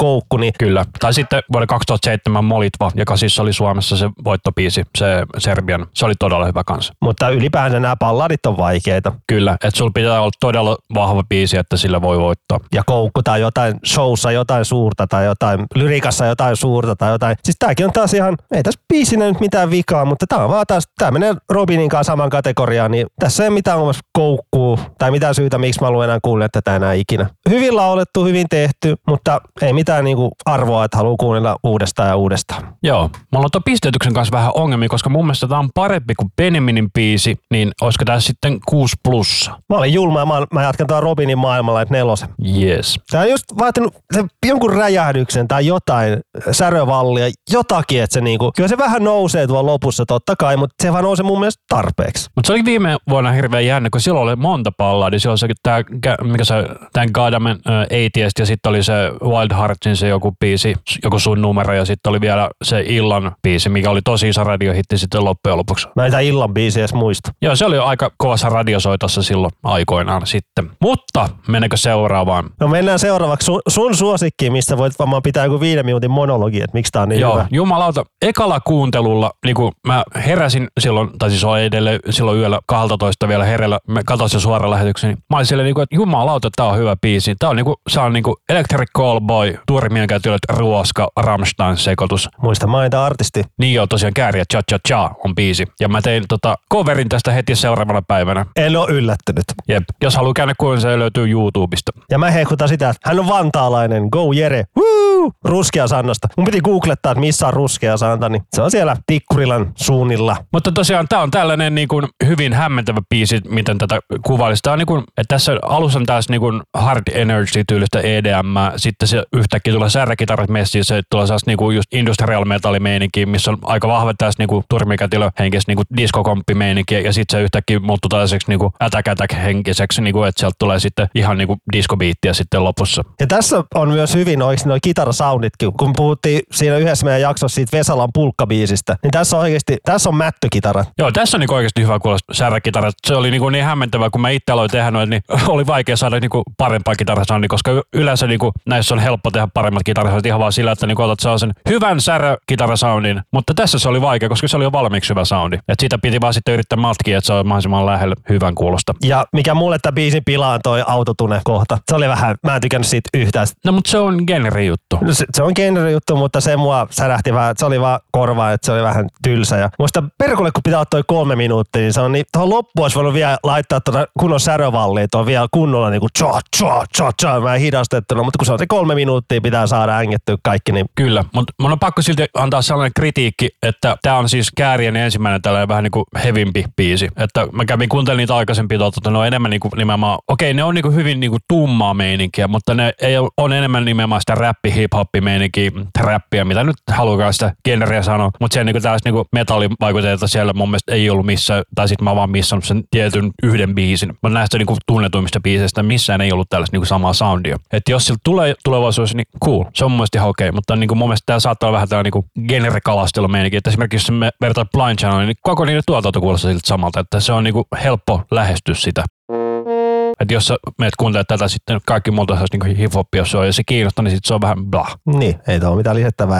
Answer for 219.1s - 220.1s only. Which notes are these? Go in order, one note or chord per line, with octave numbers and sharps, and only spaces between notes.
A#2
A#3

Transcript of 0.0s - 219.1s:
koukku, niin Kyllä. Tai sitten vuoden 2007 Molitva, joka siis oli Suomessa se voittopiisi, se Serbian. Se oli todella hyvä kanssa. mutta ylipäänsä nämä balladit on vaikeita. Kyllä, että sulla pitää olla todella vahva biisi, että sillä voi voittaa. Ja koukku tai jotain showssa jotain suurta tai jotain lyrikassa jotain suurta tai jotain. Siis tääkin on taas ihan, ei tässä biisinä nyt mitään vikaa, mutta tää on vaan taas, tää menee Robinin kanssa saman kategoriaan, niin tässä ei mitään omassa koukkuu tai mitään syytä, miksi mä luen enää kuunnella tätä enää ikinä. Hyvin laulettu, hyvin tehty, mutta ei mitään niinku arvoa, että haluaa kuunnella uudestaan ja uudestaan. Joo. Mulla on tuon pisteytyksen kanssa vähän ongelmia, koska mun mielestä tämä on parempi kuin Benjaminin biisi, niin olisiko tämä sitten 6 plussa? Mä olin julma ja mä, mä jatkan tuon Robinin maailmalla, että nelosen. Yes. Tämä on just vaatinut se jonkun räjähdyksen tai jotain, särövallia, jotakin, että se niinku, kyllä se vähän nousee tuolla lopussa totta kai, mutta se vaan nousee mun mielestä tarpeeksi. Mutta se oli viime vuonna hirveän jännä, kun silloin oli monta palladia. Silloin se, tää, mikä se, tämän Gadamen äh, ATS ja sitten oli se Wild Heartsin se joku biisi, joku sun numero ja sitten oli vielä se illan biisi, mikä oli tosi iso radiohitti sitten loppujen lopuksi. Mä en tää illan biisiä edes muista. Joo, se oli aika kovassa radiosoitossa silloin aikoinaan sitten. Mutta mennäänkö seuraavaan? No mennään seuraavaksi sun, sun suosikkiin, mistä voit varmaan pitää joku viiden minuutin monologi, että miksi tää on niin Joo, hyvä. jumalauta. Ekalla kuuntelulla, niin kun mä heräsin silloin, tai siis olin edelleen silloin yöllä 12 vielä hereillä, mä katsoin sen suoran lähetyksen, niin mä olin silleen, niin kuin, että jumalauta, tää on hyvä biisi. Tää on, niin kuin, se on niin kuin Electric Callboy, Tuurimien käytyöt, Ruoska, Rammstein sekoitus. Muista mainita artisti. Niin joo, tosiaan Kääriä Cha Cha Cha on biisi. Ja mä tein tota, coverin tästä heti seuraavana päivänä. En ole yllättynyt. Jep. Jos haluaa käydä kuulla, se löytyy YouTubesta. Ja mä hehkutan sitä, että hän on vantaalainen, go Jere, Woo! ruskea Sannasta. Mun piti googlettaa, että missä on ruskea Santa, niin se on siellä Tikkurilan suunnilla. Mutta tosiaan tämä on tällainen niin kuin hyvin hämmentävä biisi, miten tätä kuvailisi. Tää on niin kuin, että tässä alussa on taas niin kuin hard energy-tyylistä EDM, sitten se yhtäkkiä tulee särkitarat messiin, se tulee taas niin kuin just industrial metal meininki, missä on aika vahva tässä niin kuin turmikätilö henkistä niin kuin diskokomppi meininki, ja sitten se yhtäkkiä muuttuu tällaiseksi niin kuin attack attack henkiseksi, niin kuin, että sieltä tulee sitten ihan niin kuin diskobiittiä sitten lopussa. Ja tässä on myös hyvin oikeasti nuo kitarasounditkin. Kun puhuttiin siinä yhdessä meidän jaksossa siitä Vesalan pulkkabiisistä, niin tässä on oikeasti, tässä on mättökitarat. Joo, tässä on niin oikeasti hyvä kuulla särkitara. Se oli niin, niin hämmentävää, kun mä itse aloin tehdä noin, niin oli vaikea saada niin parempaa kitarasoundia, koska yleensä niin näissä on helppo tehdä paremmat kitarasoundit ihan vaan sillä, että niin otat sellaisen hyvän särö-kitarasoundin, mutta tässä se oli vaikea, koska se oli jo valmiiksi hyvä soundi. Et sitä piti vaan sitten yrittää matkia, että se on mahdollisimman lähellä hyvän kuulosta. Ja mikä mulle tämä biisin pilaa toi autotune kohta. Se oli vähän, mä en tykännyt siitä yhtään. No mutta se on genre juttu. No se, se on genre juttu, mutta se mua särähti vähän, että se oli vaan korvaa, että se oli vähän tylsä. Ja muista perkulle, kun pitää toi kolme minuuttia, niin se on niin, tuohon loppuun olisi voinut vielä laittaa tuota kunnon särövalliin, että on vielä kunnolla niin kuin cha, cha, cha, cha, vähän hidastettuna, mutta kun se on se kolme minuuttia, pitää saada ängettyä kaikki, niin Kyllä, mutta mun on pakko silti antaa sellainen kritiikki, että tämä on siis Käärien ensimmäinen tällainen vähän niin kuin hevimpi biisi. Että mä kävin kuuntelemaan niitä aikaisempia, tota, ne on enemmän niin kuin nimenomaan, okei ne on niin kuin hyvin niin kuin tummaa meininkiä, mutta ne ei ole, on enemmän nimenomaan sitä räppi, hip-hoppi meininkiä, räppiä, mitä nyt haluaa sitä genreä sanoa. Mutta siellä niin kuin tällaista niin kuin metallivaikutteita siellä mun mielestä ei ollut missään, tai sitten mä vaan missannut sen tietyn yhden biisin. Mutta näistä niin kuin tunnetuimmista biiseistä missään ei ollut tällaista niin kuin samaa soundia. Että jos sillä tulee tulevaisuus, niin cool, se on mun mielestä ihan okei, mutta niin kuin mun mielestä tämä saattaa olla vähän tällainen niin genrekalastelu meininki. Että esimerkiksi jos me vertaa Blind Channel, niin koko niiden tuotanto kuulostaa siltä samalta, että se on niin kuin helppo lähestyä sitä.